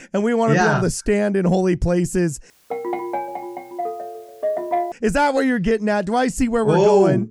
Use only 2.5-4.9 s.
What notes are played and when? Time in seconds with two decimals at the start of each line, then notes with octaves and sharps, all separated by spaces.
2.70 A#4 G5
2.85 F4
2.93 G5
2.99 F4
3.13 C#5 G#5
3.28 C#5
3.35 G5
3.43 F4
3.57 C#5 G5
3.71 F4
3.79 F5
3.85 A4
4.00 C#5 E5
4.15 A4
4.28 C#5
4.43 G#4 D#5
4.57 F4 E5
4.71 F4 F5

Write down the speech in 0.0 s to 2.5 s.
And we want to be able to stand in holy places.